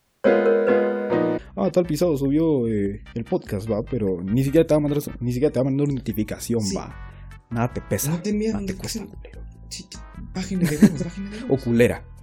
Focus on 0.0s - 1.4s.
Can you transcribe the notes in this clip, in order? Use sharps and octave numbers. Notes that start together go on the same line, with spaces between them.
G#3 B3 F4 A#4 C#5
A#4 C#5
G#3 B3 F4 B4 D#5
A#2 F3 B3 D#4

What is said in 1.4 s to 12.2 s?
ah, tal pisado subió eh, el podcast, va, pero ni siquiera te va a mandar, ni siquiera te va a mandar una notificación, va. Nada te pesa. No te nada te cuesta. Página de página de O culera.